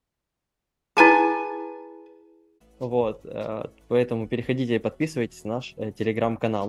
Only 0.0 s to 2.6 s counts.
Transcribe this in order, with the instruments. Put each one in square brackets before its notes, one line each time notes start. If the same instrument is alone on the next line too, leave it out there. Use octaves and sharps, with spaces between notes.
[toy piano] E4 G#4 [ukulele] B4 G#5 A5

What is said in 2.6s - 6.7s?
Вот, э, поэтому переходите и подписывайтесь на наш э, телеграм-канал.